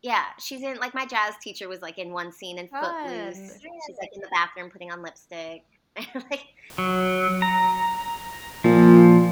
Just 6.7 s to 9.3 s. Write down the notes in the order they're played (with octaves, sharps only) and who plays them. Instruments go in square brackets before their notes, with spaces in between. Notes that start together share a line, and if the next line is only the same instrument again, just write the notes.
[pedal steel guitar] F#3
A#5
[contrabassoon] A#2 [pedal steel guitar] F3